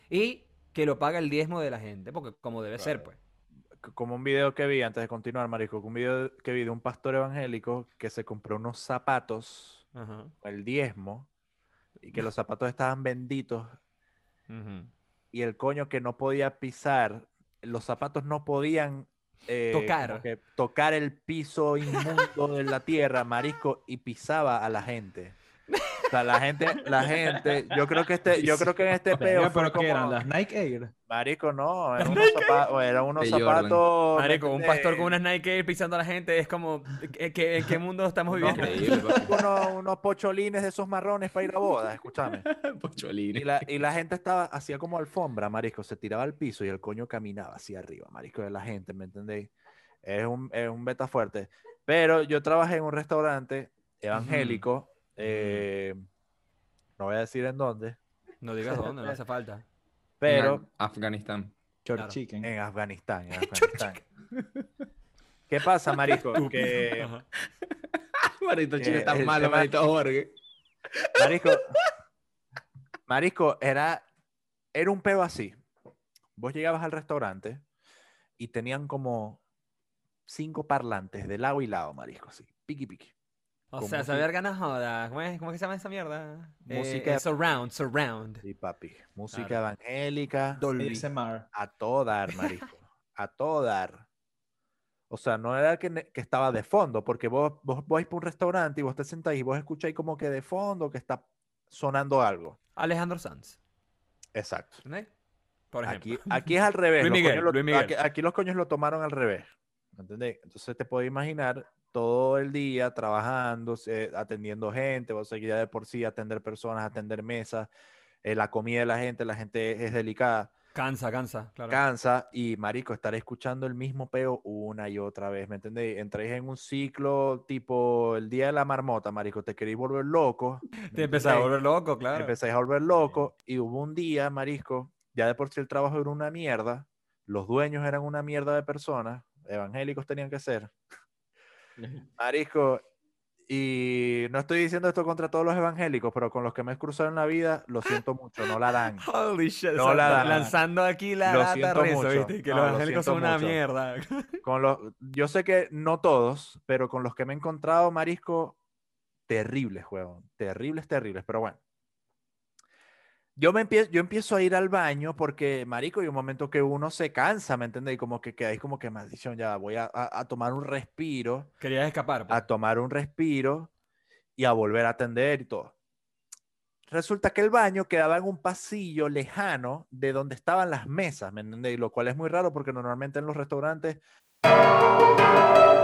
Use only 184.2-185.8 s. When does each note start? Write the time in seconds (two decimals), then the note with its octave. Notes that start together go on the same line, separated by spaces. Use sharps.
184.44 A#2 G3 A#3 E5
184.63 C#5
184.80 A#4
185.00 A#4
185.18 A#2 G3 G#4
185.36 E5
185.55 E5